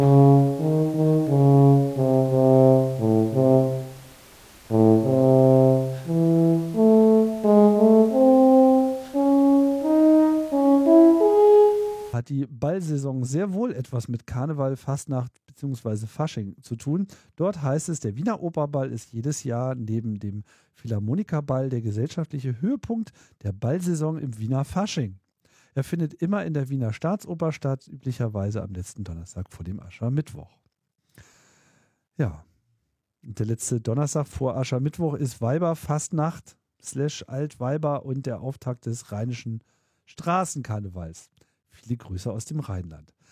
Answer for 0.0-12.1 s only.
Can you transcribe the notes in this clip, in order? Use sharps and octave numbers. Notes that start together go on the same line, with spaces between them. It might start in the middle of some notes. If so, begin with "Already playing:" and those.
Already playing: C#3
D#3
D#3
C#3
C3
C3
A2
C3
A2
C3
E3
A3
G#3
A3
C4
C#4
D#4
C#4
E4
G#4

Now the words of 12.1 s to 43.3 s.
hat die Ballsaison sehr wohl etwas mit Karneval, Fastnacht bzw. Fasching zu tun. Dort heißt es, der Wiener Operball ist jedes Jahr neben dem Philharmonikerball der gesellschaftliche Höhepunkt der Ballsaison im Wiener Fasching. Er findet immer in der Wiener Staatsoper statt, üblicherweise am letzten Donnerstag vor dem Aschermittwoch. Ja, der letzte Donnerstag vor Aschermittwoch ist Weiberfastnacht slash Altweiber und der Auftakt des rheinischen Straßenkarnevals. Viele Grüße aus dem Rheinland.